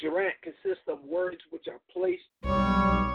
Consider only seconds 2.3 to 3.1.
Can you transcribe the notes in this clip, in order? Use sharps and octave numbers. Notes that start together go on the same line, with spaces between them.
B1 G3 C#5